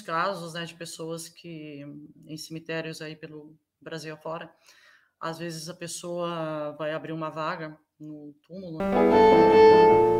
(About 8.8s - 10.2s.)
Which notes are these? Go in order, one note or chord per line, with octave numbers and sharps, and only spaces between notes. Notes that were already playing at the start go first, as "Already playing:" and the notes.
Already playing: G3
B3 E4 G#4
G2 A4
E3 G#3 C4
G#2 A4
F3 G#3
A#2